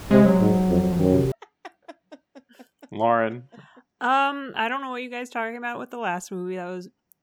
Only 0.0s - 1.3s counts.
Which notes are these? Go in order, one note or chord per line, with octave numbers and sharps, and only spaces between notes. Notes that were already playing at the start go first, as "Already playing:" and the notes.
C3 G#3
F#3
G#2
F2
F3
F#2 D#3
C3